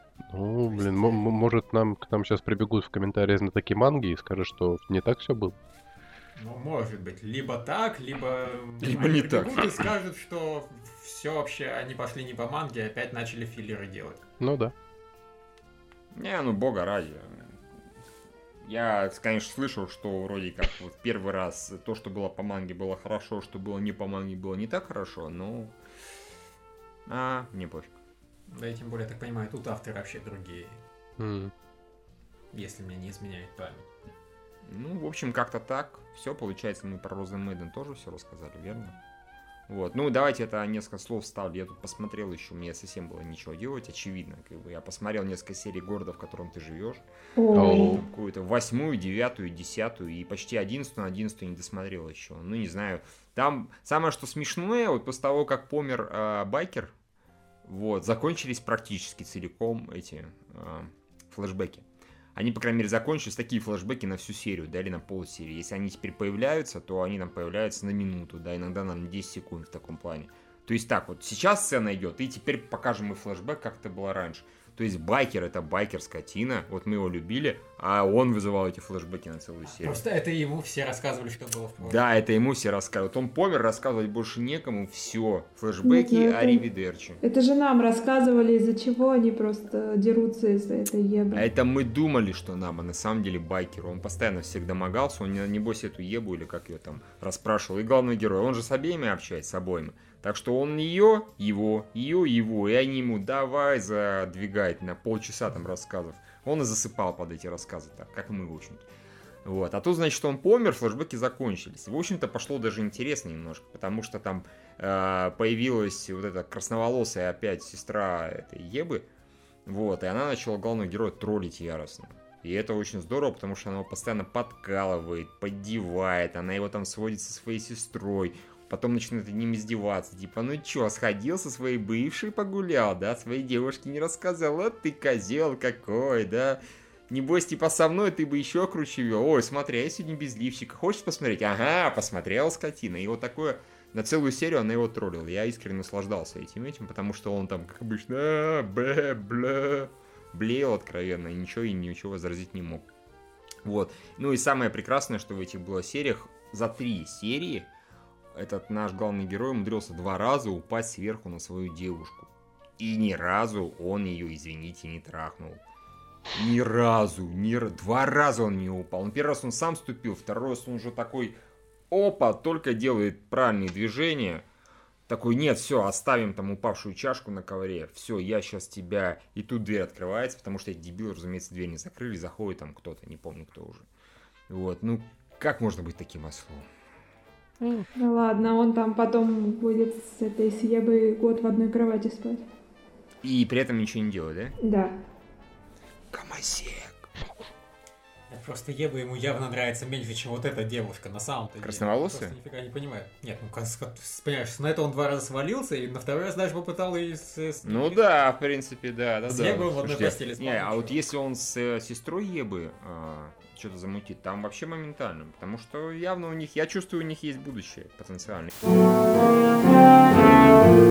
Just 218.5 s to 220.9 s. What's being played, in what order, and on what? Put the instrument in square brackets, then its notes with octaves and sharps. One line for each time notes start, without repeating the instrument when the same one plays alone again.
[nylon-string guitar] A2 F#3 B3 [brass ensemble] A3
[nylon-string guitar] C3 E3 G#3 [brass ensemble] A#3
[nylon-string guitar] D3 F#3 A3 D4 [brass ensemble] C4
[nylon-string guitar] D2 C#3 E3 G#3 B3 [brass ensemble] A3
[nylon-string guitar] A2 F3 A#3